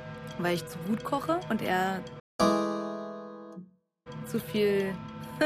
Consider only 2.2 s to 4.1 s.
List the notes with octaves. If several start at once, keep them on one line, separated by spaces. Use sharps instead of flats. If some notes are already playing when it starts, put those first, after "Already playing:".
E3 G#3 A3 D6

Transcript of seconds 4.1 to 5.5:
zu viel